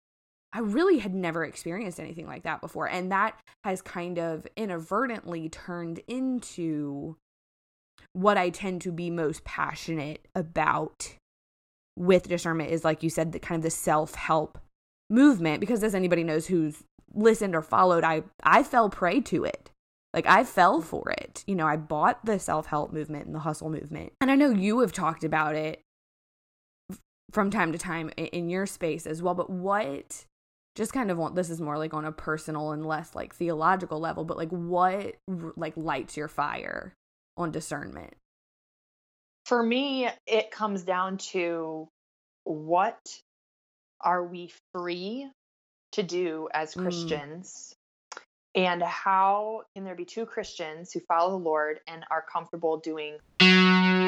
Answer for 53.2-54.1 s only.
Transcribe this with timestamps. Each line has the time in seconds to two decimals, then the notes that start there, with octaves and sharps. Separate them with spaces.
53.41 F#3